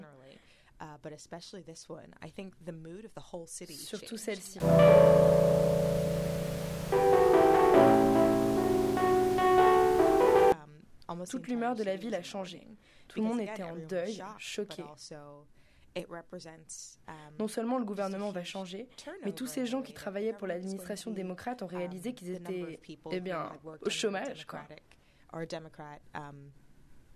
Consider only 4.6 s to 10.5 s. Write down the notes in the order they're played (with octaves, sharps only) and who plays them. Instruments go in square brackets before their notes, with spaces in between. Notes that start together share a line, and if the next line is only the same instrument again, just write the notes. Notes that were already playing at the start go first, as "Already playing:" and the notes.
Already playing: [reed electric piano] E2 C#3 E3 G3 B4 D5
E5
D5
A4 C#5
G4 B4
F#4 A4
E4 G4
F#4 A4
B2 A3 C#4 E4 G4
E4
F#4
F#4
F#4
F#4 A4
E4 G4
B4
A4
G4